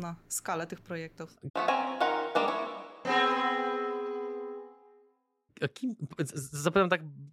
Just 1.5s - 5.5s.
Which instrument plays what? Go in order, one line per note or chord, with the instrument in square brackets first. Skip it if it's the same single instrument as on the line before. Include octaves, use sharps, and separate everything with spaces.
[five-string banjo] F3 A3 B3
C4 C#4 G#5 A#5
D#3 C#4 F4 F#5 A#5
G3 G#3 A#3 D4
E4 C#5
[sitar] B3 C4 G#4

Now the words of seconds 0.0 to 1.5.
na skalę tych projektów.